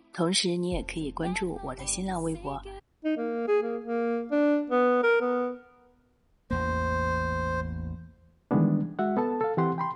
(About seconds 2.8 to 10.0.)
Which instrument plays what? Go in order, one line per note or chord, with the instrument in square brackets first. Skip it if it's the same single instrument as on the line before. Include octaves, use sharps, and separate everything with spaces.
[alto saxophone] D#4
A#3
G#4
A#3
A#3
D4
B3
A#4
B3
[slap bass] A1 E2 A#3 [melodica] C5
[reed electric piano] D#3 E3 G3 G#3 B3 D4
G#3 F#4 E5 F#5
B3 A4 A5
A4 F5
E3 C4 G4 F#5 C6
G5 B5 C6